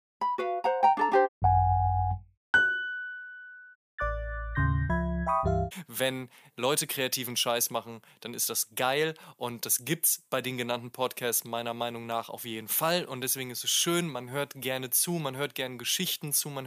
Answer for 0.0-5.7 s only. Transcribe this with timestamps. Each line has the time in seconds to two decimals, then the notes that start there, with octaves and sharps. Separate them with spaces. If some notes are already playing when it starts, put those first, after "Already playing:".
0.21 B5
0.38 F#4 B4 F5
0.64 C5 F#5 A#5
0.83 G5 A#5
0.97 D4 A4 A#5
1.12 D4 G4 C5
1.42 G#1 F#2 F#5 G#5
2.54 F#6
3.98 A1 D5 D6 F#6 A6
4.55 D#2 A2 C#3 C6 G6 A#6
4.89 C#2 F3 E5 B5 G#6
5.26 E5 G5 B5 C#6 D#6
5.43 C#2 G2 E3 G4 E5 F5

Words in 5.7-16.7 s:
wenn Leute kreativen Scheiß machen, dann ist das geil. Und das gibt's bei den genannten Podcasts meiner Meinung nach auf jeden Fall. Und deswegen ist es schön, man hört gerne zu, man hört gerne Geschichten zu, man